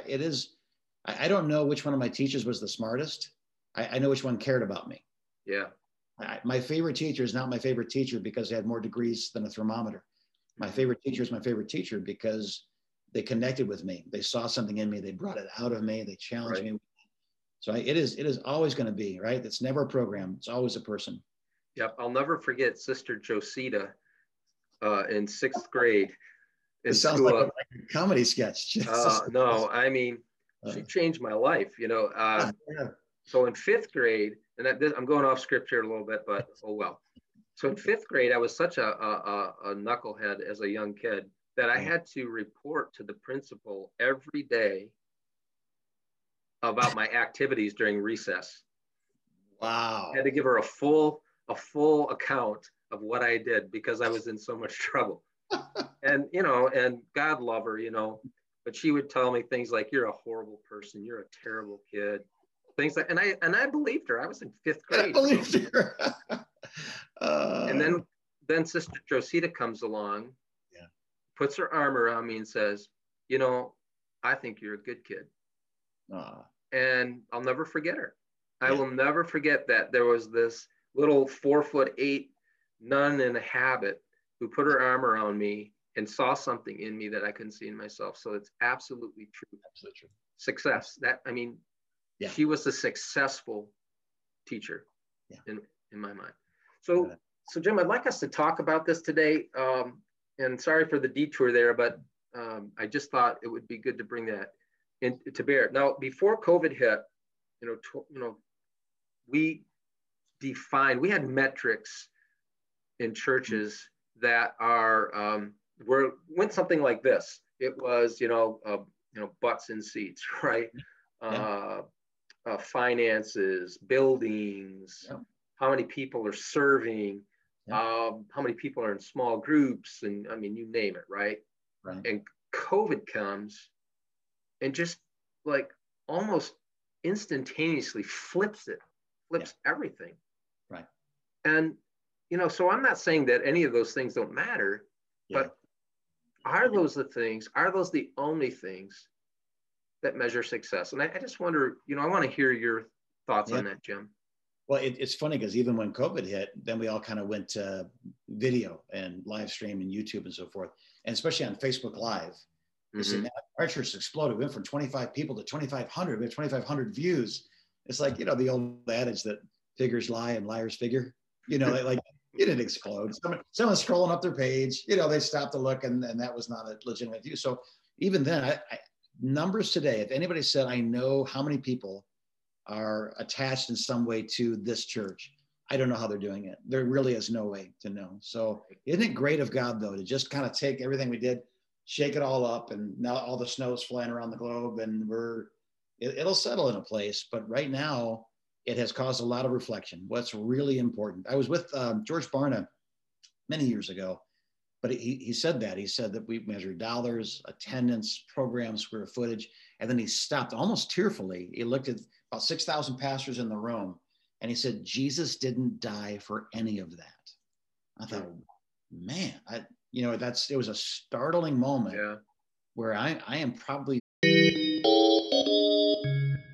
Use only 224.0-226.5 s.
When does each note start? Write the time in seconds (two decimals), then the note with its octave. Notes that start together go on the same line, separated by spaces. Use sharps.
224.23 D#3 F#3 E4 G4 B4
224.55 D#4
224.84 E4 G#4 A4 C#5 F5 G5
225.32 C#4 C5 C#5 D#5 F#5
225.46 D4 G#4 D#5
226.04 C#3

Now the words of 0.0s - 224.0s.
it is I, I, don't know which one of my teachers was the smartest I, I know which one cared about me. Yeah. I, my favorite teacher is not my favorite teacher because they had more degrees than a thermometer. My favorite teacher is my favorite teacher because they connected with me. They saw something in me. They brought it out of me. They challenged right. me. So I, it is it is always going to be right. It's never a program. It's always a person. Yep, I'll never forget Sister Josita uh, in sixth grade. It sounds like a, like a, comedy sketch. uh, no, I mean, she uh. changed my life. You know, uh, yeah. So in fifth grade, and that I'm going off script here a little bit, but oh well. So in fifth grade, I was such a, a, a knucklehead as a young kid that I had to report to the principal every day about my activities during recess. Wow. I had to give her a full a full account of what I did because I was in so much trouble. and you know, and God love her, you know, but she would tell me things like, "You're a horrible person. You're a terrible kid." Things like, and I and I believed her. I was in fifth grade. I believed her. uh, and then then Sister Josita comes along, yeah, puts her arm around me and says, "You know, I think you're a good kid." Uh, and I'll never forget her. I will never forget that there was this little four foot eight nun in a habit who put her arm around me and saw something in me that I couldn't see in myself. So it's absolutely true. Absolutely true. Success. That I mean, yeah. she was a successful teacher yeah. in, in my mind. So so Jim, I'd like us to talk about this today. Um, and sorry for the detour there, but um, I just thought it would be good to bring that in to bear. Now, before COVID hit, you know, tw- you know, we defined we had metrics in churches that are um, were went something like this. It was you know uh, you know butts in seats, right? Uh, uh, finances, buildings, yeah. how many people are serving, yeah. um, how many people are in small groups, and I mean you name it, right? Right. And COVID comes and just like almost instantaneously flips it, flips everything. Right. And you know, so I'm not saying that any of those things don't matter, yeah. but are those the things? Are those the only things that measure success? And I, I just wonder, you know, I want to hear your thoughts yeah. on that, Jim. Well, it, it's funny because even when COVID hit, then we all kind of went to video and live stream and YouTube and so forth, and especially on Facebook Live. Mm-hmm. Our church exploded. We went from 25 people to 2,500. We have 2,500 views. It's like, you know, the old adage that figures lie and liars figure. You know, like it didn't explode. Someone, someone's scrolling up their page, you know, they stopped to look and, and that was not a legitimate view. So even then, I, I, numbers today, if anybody said, I know how many people are attached in some way to this church, I don't know how they're doing it. There really is no way to know. So isn't it great of God though, to just kind of take everything we did, shake it all up and now all the snow is flying around the globe and we're, it, it'll settle in a place. But right now, it has caused a lot of reflection. What's really important. I was with um, George Barna many years ago, but he, he said that. He said that we measure dollars, attendance, program, square footage. And then he stopped almost tearfully. He looked at about 6,000 pastors in the room and he said, Jesus didn't die for any of that. I thought, man, I, you know, that's, it was a startling moment yeah. where I, I am probably